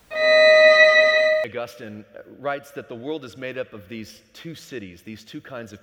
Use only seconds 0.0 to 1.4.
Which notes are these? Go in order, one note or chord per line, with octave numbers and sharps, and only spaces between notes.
D#5 B6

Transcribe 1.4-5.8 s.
Augustine writes that the world is made up of these two cities, these two kinds of